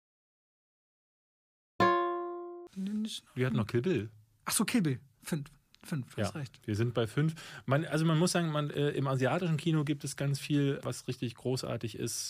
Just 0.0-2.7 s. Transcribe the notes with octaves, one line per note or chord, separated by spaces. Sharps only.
F4 C#5